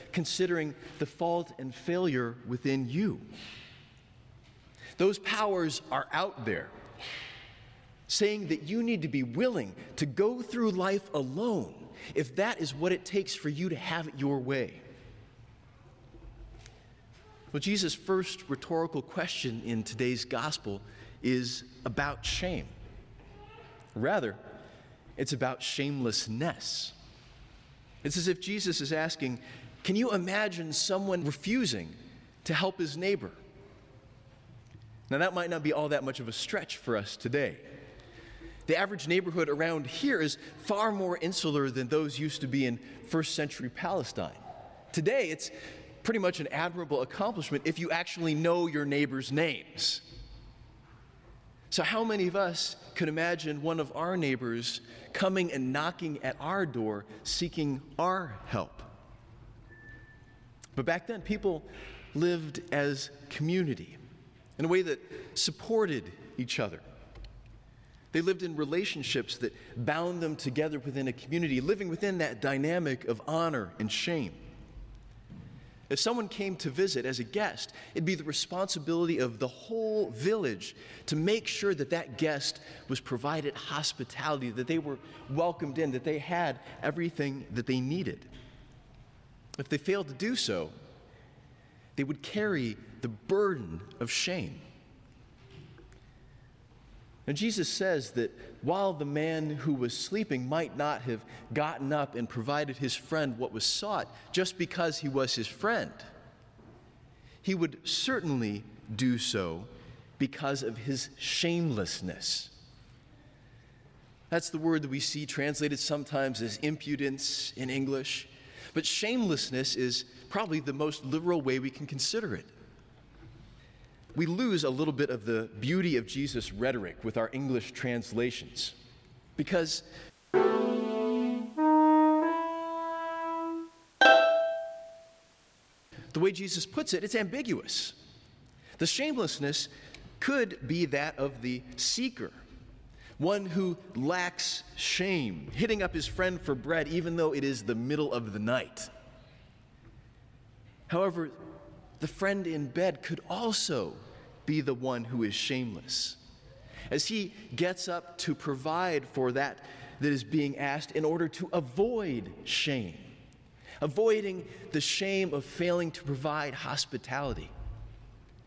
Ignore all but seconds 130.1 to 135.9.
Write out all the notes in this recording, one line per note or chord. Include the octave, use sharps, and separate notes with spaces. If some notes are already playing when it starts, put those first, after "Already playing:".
A3 B3 F#4 G4 A4
D#4
E4
E5 G5